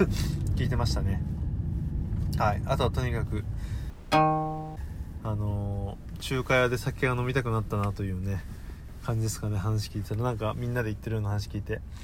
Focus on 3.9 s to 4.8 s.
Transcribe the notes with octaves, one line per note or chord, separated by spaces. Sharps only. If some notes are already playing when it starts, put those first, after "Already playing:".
D#3 G#5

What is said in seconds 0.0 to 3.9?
聞いてましたね。はい。あとはとにかく、